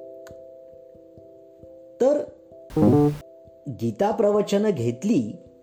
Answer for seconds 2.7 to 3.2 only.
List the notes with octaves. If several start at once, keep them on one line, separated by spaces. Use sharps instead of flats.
D#3
G#2
B2
D3